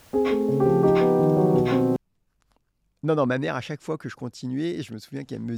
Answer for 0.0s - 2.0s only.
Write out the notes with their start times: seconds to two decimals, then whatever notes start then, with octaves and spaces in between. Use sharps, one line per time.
0.13 C4 G#4
0.31 A3
0.48 C#3
0.60 G4
0.65 F3
0.83 D#4 G4
1.01 B3
1.19 D#3
1.37 F#3
1.54 B2
1.72 C4